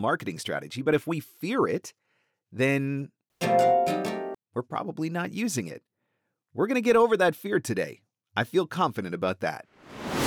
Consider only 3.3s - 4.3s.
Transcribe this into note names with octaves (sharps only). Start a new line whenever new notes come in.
B2 F3 G3 A3 A#3 C4
A#4 F5 F#5
F#3 G3 D#4 G4
A3 G4 A#4